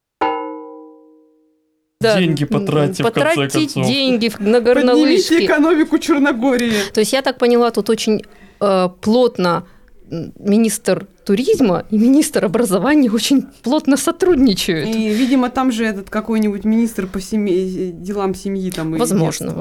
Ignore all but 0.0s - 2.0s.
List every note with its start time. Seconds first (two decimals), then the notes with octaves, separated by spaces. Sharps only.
0.21 D#4 A#4 C5 G5 B5